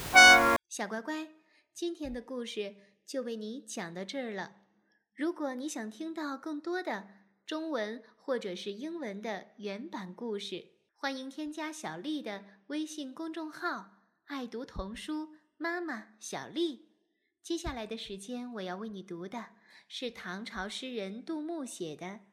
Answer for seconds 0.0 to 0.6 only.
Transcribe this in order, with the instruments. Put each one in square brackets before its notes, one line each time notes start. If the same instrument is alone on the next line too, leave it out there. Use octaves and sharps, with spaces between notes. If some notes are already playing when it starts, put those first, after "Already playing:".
[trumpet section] A#3 C#4 F4 F#5